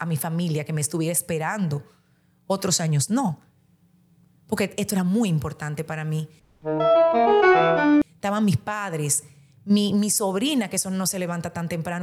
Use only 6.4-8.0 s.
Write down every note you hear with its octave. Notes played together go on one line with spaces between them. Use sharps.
D#3
E5
E4
A#3
G#4
F#4
E3
D4